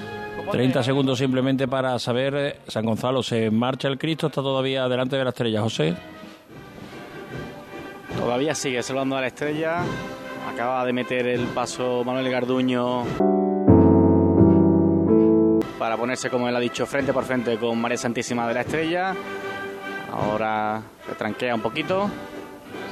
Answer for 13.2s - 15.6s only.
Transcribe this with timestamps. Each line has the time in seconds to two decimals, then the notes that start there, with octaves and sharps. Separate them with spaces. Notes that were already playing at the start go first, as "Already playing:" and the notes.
Already playing: G3 D4 F#4 C5 E5
13.67 F#2 E3 A3 C4
14.37 F#2 E3 G3
15.07 E3 A3 E4